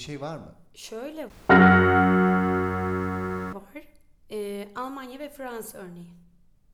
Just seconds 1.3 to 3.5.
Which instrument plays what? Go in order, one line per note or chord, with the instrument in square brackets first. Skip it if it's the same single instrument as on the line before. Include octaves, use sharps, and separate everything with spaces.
[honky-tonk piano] F#2 F#5 F6 A#6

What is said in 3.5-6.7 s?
var. e, Almanya ve Fransa örneği.